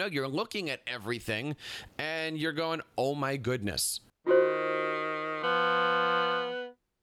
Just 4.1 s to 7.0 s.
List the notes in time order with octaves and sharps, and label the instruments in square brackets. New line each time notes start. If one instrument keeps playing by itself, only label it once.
[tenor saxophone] D#3 [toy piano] F4 F#4 C5
[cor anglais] F3 [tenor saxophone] B3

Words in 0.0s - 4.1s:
know, you're looking at everything, and you're going, "Oh my goodness."